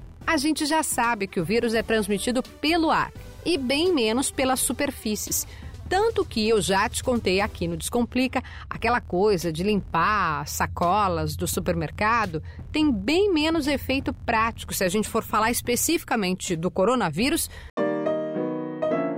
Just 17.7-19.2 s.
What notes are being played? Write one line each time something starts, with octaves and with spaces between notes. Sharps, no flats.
D#3 G3 A#3 D5
D#5
D#3 F#3 B3
D#5
D3 F3 A#3 C#4 E5